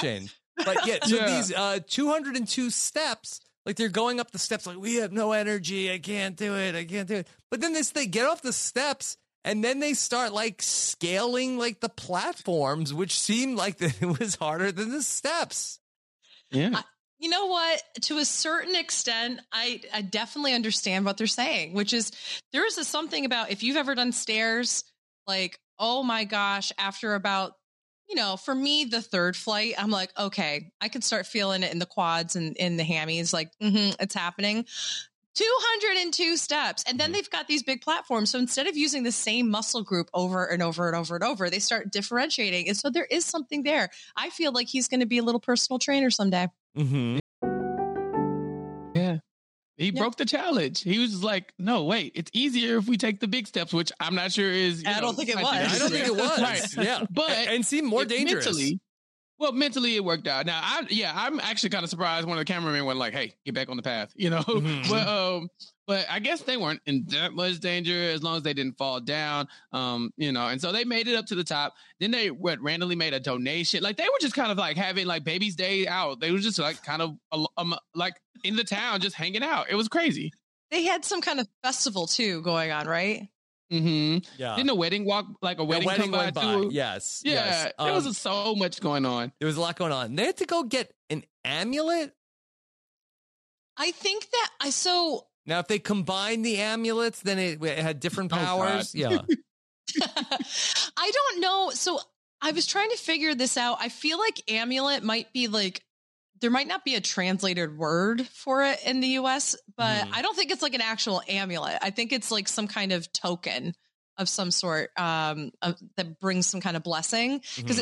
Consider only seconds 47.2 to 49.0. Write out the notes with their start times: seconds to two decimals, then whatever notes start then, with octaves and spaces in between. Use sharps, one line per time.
47.42 D2 D3 G3 B3 F#4 F#5
47.60 F#4 F#5
47.78 G4 G5
47.96 G4 G5
48.13 D2 D3 G3 B3 A4 A5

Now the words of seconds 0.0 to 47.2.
sanctioned. But yeah, so Yeah. these uh, 202 steps, like they're going up the steps, like we have no energy. I can't do it. I can't do it. But then this, they get off the steps And then they start like scaling like the platforms, which seemed like it was harder than the steps. Yeah. You know what? To a certain extent, I, I definitely understand what they're saying, which is there is a something about if you've ever done stairs, like, oh my gosh, after about, you know, for me, the third flight, I'm like, okay, I can start feeling it in the quads and in the hammies, like, mm-hmm, it's happening. 202 steps. And then they've got these big platforms. So instead of using the same muscle group over and over and over and over, they start differentiating. And so there is something there. I feel like he's going to be a little personal trainer someday. Mm-hmm.